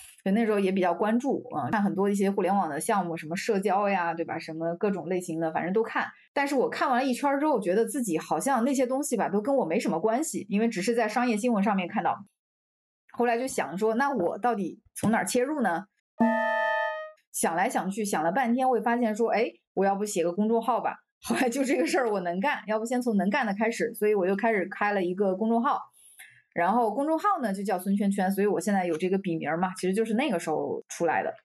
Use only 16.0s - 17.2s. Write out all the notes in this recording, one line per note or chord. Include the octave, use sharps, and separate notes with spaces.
A#3 D#5 E5 A5